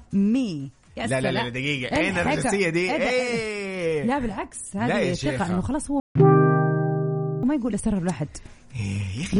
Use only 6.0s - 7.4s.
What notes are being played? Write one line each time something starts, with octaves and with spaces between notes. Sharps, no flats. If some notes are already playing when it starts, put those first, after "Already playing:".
C3 D#3 G4